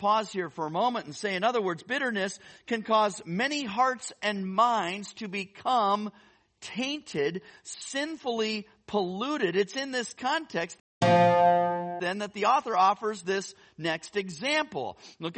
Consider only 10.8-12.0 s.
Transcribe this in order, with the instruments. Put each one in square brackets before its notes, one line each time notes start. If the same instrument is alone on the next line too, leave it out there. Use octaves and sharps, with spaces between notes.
[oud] F3